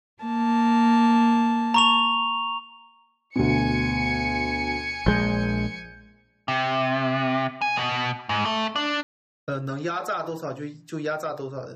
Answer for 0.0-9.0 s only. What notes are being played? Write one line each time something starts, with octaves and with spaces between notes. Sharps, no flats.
A#3 A5
A#5 C#6 F7
D2 B2 G#5 C#7
A#1 G#3 G6
C3
G#5
B2
G#2
A3
D4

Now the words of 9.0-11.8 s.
呃，能压榨多少就就压榨多少的。